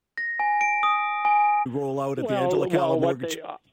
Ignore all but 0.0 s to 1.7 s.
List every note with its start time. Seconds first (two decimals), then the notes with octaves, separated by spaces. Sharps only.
0.18 A#6
0.40 G#5
0.61 D7
0.83 D#6
1.25 G#5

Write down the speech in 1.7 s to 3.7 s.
roll out at well, the Angela Calla well, Mortgage? They, uh,